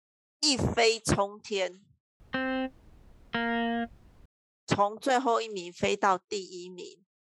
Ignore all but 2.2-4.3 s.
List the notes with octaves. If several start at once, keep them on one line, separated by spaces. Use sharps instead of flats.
C4
A#3